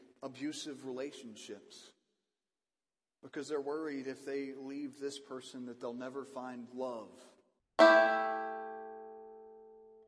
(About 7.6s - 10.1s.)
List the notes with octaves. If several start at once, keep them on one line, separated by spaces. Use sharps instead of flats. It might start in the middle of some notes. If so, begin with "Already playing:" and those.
A3 E4 G4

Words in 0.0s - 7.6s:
abusive relationships because they're worried if they leave this person that they'll never find love